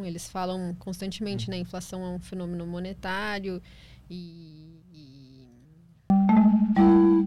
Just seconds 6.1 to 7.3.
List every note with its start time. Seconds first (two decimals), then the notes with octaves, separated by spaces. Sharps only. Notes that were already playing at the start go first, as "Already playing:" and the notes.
Already playing: G3
6.29 A3
6.37 G#3
6.76 G3 E4